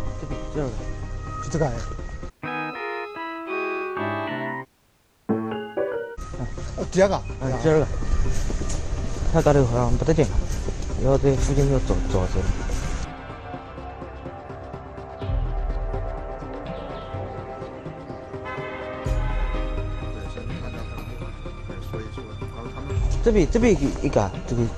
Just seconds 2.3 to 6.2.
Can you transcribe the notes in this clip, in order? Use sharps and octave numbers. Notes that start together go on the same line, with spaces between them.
D#3 B3 D#4 G#5 D#6 E6
F4 G#4 A#4
E4 B5
G#3 F#4 G4 D#6
G#2 D4 E4 G4 G#4 C#5 A5
C3 A3 C4 D4 A#5 B5
A2 A3
G#4 F#6 F7
G4 B4 C#5 D5
A#4 F#6